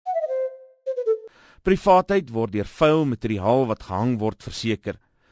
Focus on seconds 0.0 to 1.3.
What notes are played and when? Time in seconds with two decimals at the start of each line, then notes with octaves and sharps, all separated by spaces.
0.06 F#5
0.14 E5
0.21 D#5
0.28 C5
0.86 C5
0.96 B4
1.06 A4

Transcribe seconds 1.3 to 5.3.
Privaatheid word deur vuil materiaal wat gehang word verseker.